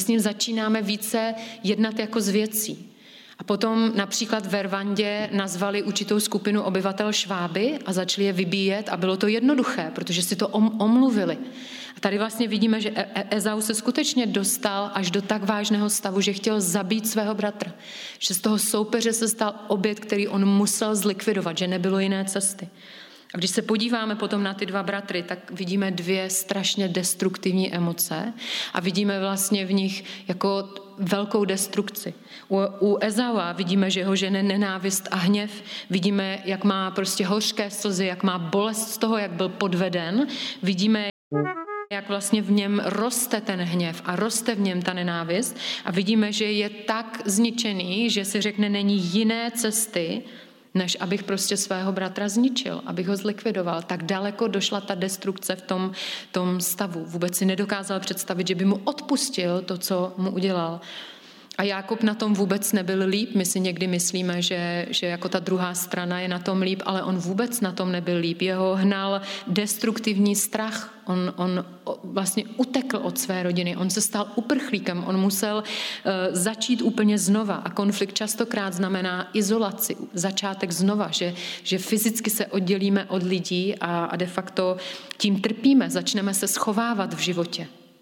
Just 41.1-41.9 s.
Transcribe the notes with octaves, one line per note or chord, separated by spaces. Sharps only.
D3 G#4
F#4
E4
G#4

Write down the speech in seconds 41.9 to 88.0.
jak vlastně v něm roste ten hněv a roste v něm ta nenávist a vidíme, že je tak zničený, že si řekne, není jiné cesty, než abych prostě svého bratra zničil, abych ho zlikvidoval. Tak daleko došla ta destrukce v tom, tom stavu. Vůbec si nedokázal představit, že by mu odpustil to, co mu udělal. A Jákob na tom vůbec nebyl líp. My si někdy myslíme, že, že jako ta druhá strana je na tom líp, ale on vůbec na tom nebyl líp. Jeho hnal destruktivní strach. On, on vlastně utekl od své rodiny. On se stal uprchlíkem. On musel uh, začít úplně znova. A konflikt častokrát znamená izolaci, začátek znova, že, že fyzicky se oddělíme od lidí a, a de facto tím trpíme. Začneme se schovávat v životě.